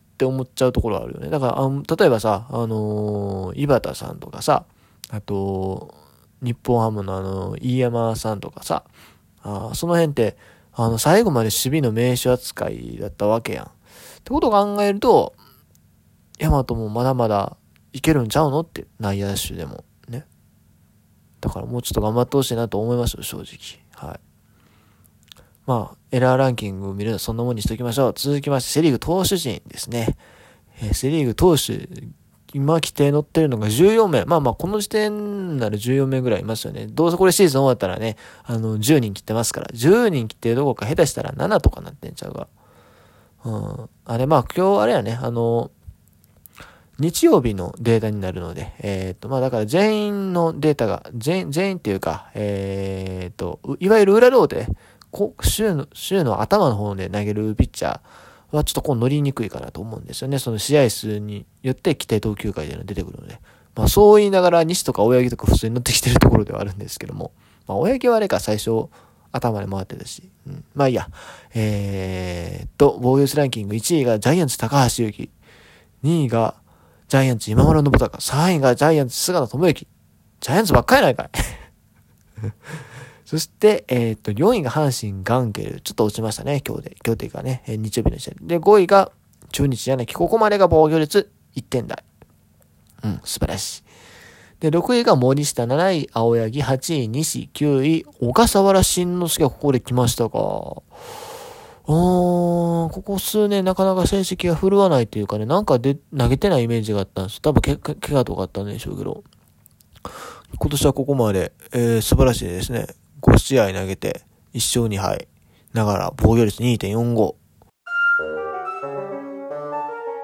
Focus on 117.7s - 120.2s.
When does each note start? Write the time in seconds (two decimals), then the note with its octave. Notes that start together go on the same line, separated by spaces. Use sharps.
117.86 F6
118.19 D#2
118.37 G4
118.52 F#4
118.66 E6
118.83 C#3
118.96 G3
119.11 C#4
119.50 D3
119.73 A5
119.89 A#4
120.06 C#4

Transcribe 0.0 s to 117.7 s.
て思っちゃうところあるよね。だから、あ例えばさ、あのー、井端さんとかさ、あと、日本ハムのあの、飯山さんとかさ、あその辺って、あの、最後まで守備の名手扱いだったわけやん。ってことを考えると、ヤマトもまだまだいけるんちゃうのって、内野手でも。ね。だからもうちょっと頑張ってほしいなと思いますよ、正直。はい。まあ、エラーランキングを見るのはそんなもんにしておきましょう。続きまして、セリーグ投手陣ですね。えー、セリーグ投手、今規定乗ってるのが14名。まあまあ、この時点なら14名ぐらいいますよね。どうせこれシーズン終わったらね、あの、10人切ってますから。10人切ってどこか下手したら7とかなってんちゃうか。うん。あれ、まあ今日あれやね、あの、日曜日のデータになるので、えっ、ー、と、まあだから全員のデータが、全員、全員っていうか、えっ、ー、と、いわゆる裏ローで、こ週の、週の頭の方で投げるピッチャーはちょっとこう乗りにくいかなと思うんですよね。その試合数によって規定投球回での出てくるので。まあそう言いながら西とか親木とか普通に乗ってきてるところではあるんですけども。まあ親木はあれか最初頭で回ってたし。うん、まあいいや。えー、っと、防御率ランキング1位がジャイアンツ高橋由紀。2位が ジャイアンツ今村信孝。3位がジャイアンツ菅田智之。ジャイアンツばっかりないかい。そして、えっ、と、4位が阪神ガンケル。ちょっと落ちましたね、今日で。今日というかね、えー、日曜日の試合で。5位が 中日柳。ここまでが防御率1点台。うん、素晴らしい。で、6位が森下、7位、青柳、8位、西、9位、小笠原慎之介がここで来ましたか。うーん、ここ数年なかなか成績が振るわないというかね、なんかで投げてないイメージがあったんです。多分け、怪我とかあったんでしょうけど。今年はここまで、えー、素晴らしいですね。5試合投げて、1勝2敗。ながら、防御率2.45。